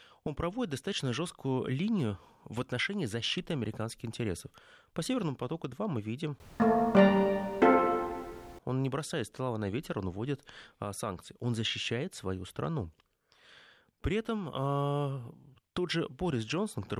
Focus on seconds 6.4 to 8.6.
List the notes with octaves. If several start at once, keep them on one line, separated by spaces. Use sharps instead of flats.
A3 A#3
G3 D5 A#5
C4 F4 A4